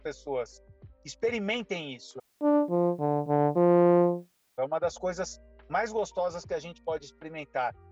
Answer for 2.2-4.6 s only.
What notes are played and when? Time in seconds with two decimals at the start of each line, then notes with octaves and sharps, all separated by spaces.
2.42 D4
2.70 F3
3.00 D3
3.28 D3
3.56 F3